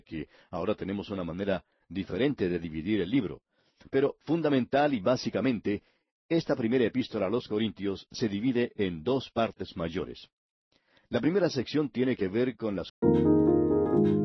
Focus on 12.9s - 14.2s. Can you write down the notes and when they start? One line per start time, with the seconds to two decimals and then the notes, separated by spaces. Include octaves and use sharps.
13.02 F2 D#3 A#3 F4 A#4
13.25 D#4 G#4
13.47 F4
13.70 D#4 G#4
13.86 G#4
13.93 G#2 D#3 G#3 F4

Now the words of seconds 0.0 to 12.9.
que ahora tenemos una manera diferente de dividir el libro. Pero fundamental y básicamente, esta primera epístola a los Corintios se divide en dos partes mayores. La primera sección tiene que ver con las